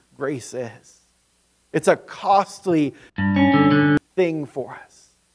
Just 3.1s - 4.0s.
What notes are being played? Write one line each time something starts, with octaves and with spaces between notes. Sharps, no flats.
G2
C#4
D3
D3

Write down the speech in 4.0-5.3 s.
thing for us.